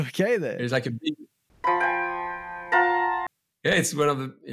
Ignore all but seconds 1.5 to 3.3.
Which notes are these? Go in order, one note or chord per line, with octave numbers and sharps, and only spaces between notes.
F3 B5
G5 G#5
F4 F#5 A5 A#5